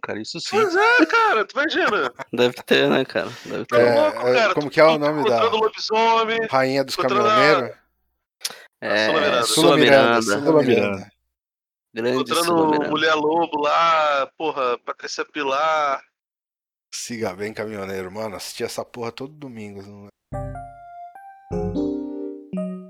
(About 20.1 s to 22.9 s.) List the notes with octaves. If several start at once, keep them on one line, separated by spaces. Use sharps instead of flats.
G1 C3 D5 G5
F5
G5
G1 F#2 F3 G#4 C5 F#5
C4 D4 G4 A#4
F#3 D#5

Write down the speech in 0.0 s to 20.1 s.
cara. Isso sim. Pois é, cara, tu imagina. Deve ter, né, cara? Deve ter. É, louco, cara. como Tu que é o nome da lobisomem. rainha dos a- caminhoneiros? É, Sula Miranda. Sula Miranda. Sula Miranda. Grande Sula Encontrando Miranda. Mulher Lobo lá, porra, Patrícia Pilar. Siga bem, caminhoneiro. Mano, assisti essa porra todo domingo no